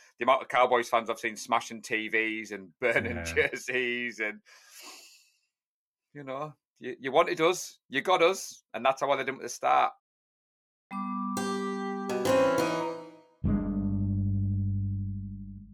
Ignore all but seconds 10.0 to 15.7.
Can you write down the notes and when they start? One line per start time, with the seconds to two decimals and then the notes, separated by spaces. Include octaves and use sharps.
10.91 G3 B3 D6
11.37 G4
12.09 B2
12.25 E3 C4 C#4
12.58 E3 D#4
13.44 G1 G2 C3 G#3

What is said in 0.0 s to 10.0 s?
The amount of Cowboys fans I've seen smashing TVs and burning yeah. jerseys, and you know, you, you wanted us, you got us, and that's how I did at the start.